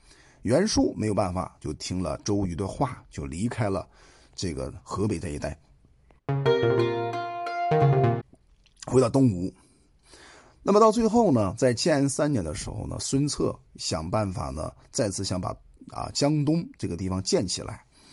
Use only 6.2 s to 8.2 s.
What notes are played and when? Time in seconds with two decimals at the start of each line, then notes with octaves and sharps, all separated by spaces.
6.29 C#3
6.46 C3 A#4
6.63 A#2
6.70 C3
6.78 A#2 F4
7.13 F4
7.46 F5
7.71 D#3
7.80 C#3 F4
7.93 C3
8.04 A#2